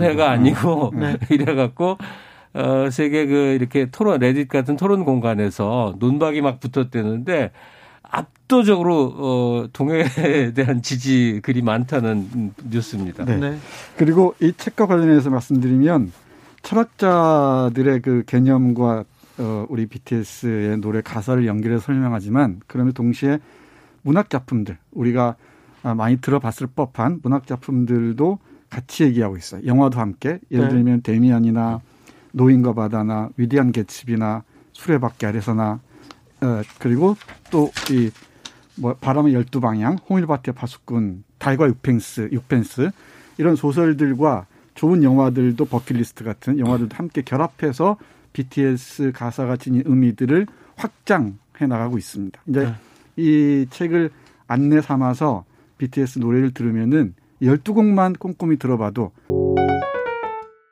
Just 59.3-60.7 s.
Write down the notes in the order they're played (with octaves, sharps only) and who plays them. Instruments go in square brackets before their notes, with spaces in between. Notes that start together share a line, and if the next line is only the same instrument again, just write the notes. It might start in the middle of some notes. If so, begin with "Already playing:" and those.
Already playing: [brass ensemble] F#2 C#3 F#3
[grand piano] F#5
F#5
C#5
B4
A#4
A4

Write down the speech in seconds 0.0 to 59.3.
해가 아니고 네. 이래갖고 어 세계 그 이렇게 토론 레딧 같은 토론 공간에서 논박이 막 붙었대는데 압도적으로 어, 동해에 대한 지지 글이 많다는 뉴스입니다. 네. 네. 그리고 이 책과 관련해서 말씀드리면 철학자들의 그 개념과 어, 우리 BTS의 노래 가사를 연결해서 설명하지만 그러면 동시에 문학 작품들 우리가 많이 들어봤을 법한 문학 작품들도 같이 얘기하고 있어요. 영화도 함께 예를 네. 들면 데미안이나 노인과 바다나 위대한 개츠비나 수레바퀴 아래서나 어, 그리고 또이뭐 바람의 열두 방향, 홍일바티의 파수꾼, 달과 육펜스, 육펜스 이런 소설들과 좋은 영화들도 버킷리스트 같은 영화들도 함께 결합해서 BTS 가사가 지닌 의미들을 확장해 나가고 있습니다. 이제 네. 이 책을 안내 삼아서 BTS 노래를 들으면은 12곡만 꼼꼼히 들어봐도